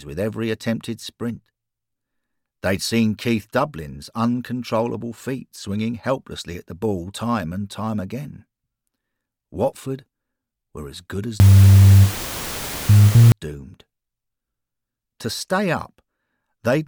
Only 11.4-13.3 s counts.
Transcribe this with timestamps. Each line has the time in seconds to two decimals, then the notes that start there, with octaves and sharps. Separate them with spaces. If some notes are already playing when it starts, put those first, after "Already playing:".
Already playing: G2
12.89 G#2
13.15 A#2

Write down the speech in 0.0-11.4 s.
with every attempted sprint. They'd seen Keith Dublin's uncontrollable feet swinging helplessly at the ball time and time again. Watford were as good as